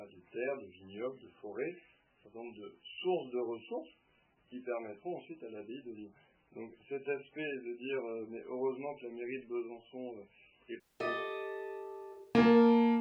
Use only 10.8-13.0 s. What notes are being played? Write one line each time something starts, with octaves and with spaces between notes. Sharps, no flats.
G4 A4 D#5
A#3 A#4 G#5 A5